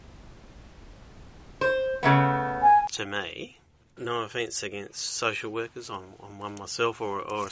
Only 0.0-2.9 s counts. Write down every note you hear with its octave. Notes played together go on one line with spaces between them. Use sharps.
C5
C#3 A3 B3
G#5